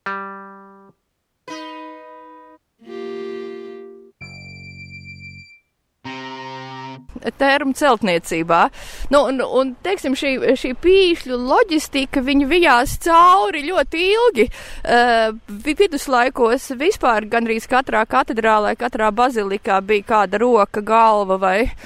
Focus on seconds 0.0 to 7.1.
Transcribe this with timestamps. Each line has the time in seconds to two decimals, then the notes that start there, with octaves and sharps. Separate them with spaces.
0.06 G3
1.48 D#4 B4
2.84 A#3 F4 G4
4.21 F#1 D7
6.05 C3 C4 A#5